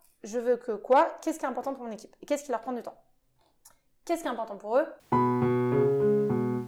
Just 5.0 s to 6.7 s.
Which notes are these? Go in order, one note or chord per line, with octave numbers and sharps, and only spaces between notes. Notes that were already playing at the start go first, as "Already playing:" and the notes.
B2 B5
B2
C#3
G#3
B2